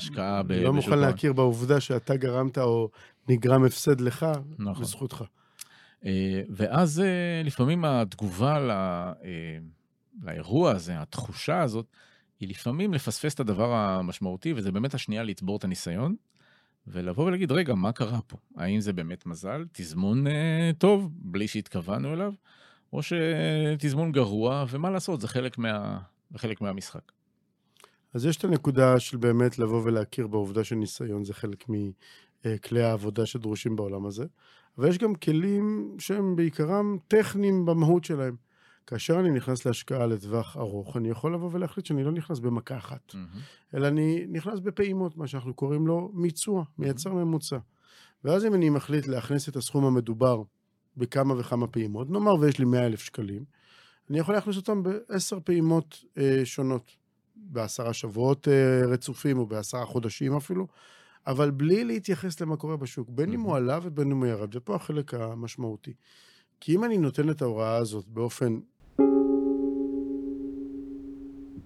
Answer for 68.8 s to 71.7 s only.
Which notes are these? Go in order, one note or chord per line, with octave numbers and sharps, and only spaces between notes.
C#4 G4 G#4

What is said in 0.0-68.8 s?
השקעה ב- לא בשוק מוכן. להכיר בעובדה שאתה גרמת או נגרם הפסד לך, נכון. בזכותך. אה, ואז אה, לפעמים התגובה לא, לאירוע הזה, התחושה הזאת, היא לפעמים לפספס את הדבר המשמעותי, וזה באמת השנייה לצבור את הניסיון, ולבוא ולהגיד, רגע, מה קרה פה? האם זה באמת מזל, תזמון טוב, בלי שהתכוונו אליו, או שתזמון גרוע, ומה לעשות, זה חלק, מה, זה חלק מהמשחק. אז יש את הנקודה של באמת לבוא ולהכיר בעובדה שניסיון זה חלק מכלי העבודה שדרושים בעולם הזה, אבל יש גם כלים שהם בעיקרם טכניים במהות שלהם. כאשר אני נכנס להשקעה לטווח ארוך, אני יכול לבוא ולהחליט שאני לא נכנס במכה אחת, אלא אני נכנס בפעימות, מה שאנחנו קוראים לו מיצוע, מייצר ממוצע. ואז אם אני מחליט להכניס את הסכום המדובר בכמה וכמה פעימות, נאמר ויש לי 100 אלף שקלים, אני יכול להכניס אותם בעשר פעימות אה, שונות, בעשרה שבועות אה, רצופים או בעשרה חודשים אפילו, אבל בלי להתייחס למה קורה בשוק, בין אם הוא עלה ובין אם הוא ירד, ופה החלק המשמעותי. כי אם אני נותן את ההוראה הזאת באופן